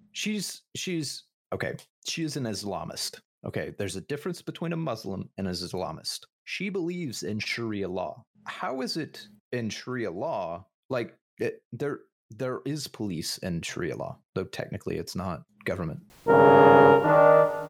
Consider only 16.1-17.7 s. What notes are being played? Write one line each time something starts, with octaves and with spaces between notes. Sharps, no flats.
G#1 G2 C#3 A#4
D#3 D4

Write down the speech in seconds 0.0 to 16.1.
She's she's okay. She is an Islamist. Okay, there's a difference between a Muslim and an Islamist. She believes in Sharia law. How is it in Sharia law? Like it, there, there is police in Sharia law, though technically it's not government.